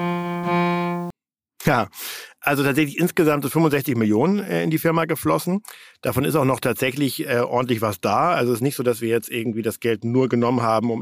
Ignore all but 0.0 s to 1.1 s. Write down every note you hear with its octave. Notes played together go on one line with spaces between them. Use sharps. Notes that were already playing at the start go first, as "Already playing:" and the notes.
Already playing: F3
F3